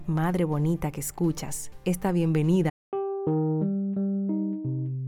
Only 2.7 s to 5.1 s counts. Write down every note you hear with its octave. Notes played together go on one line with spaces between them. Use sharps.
G4
D#3
G3
G3
D#4
C3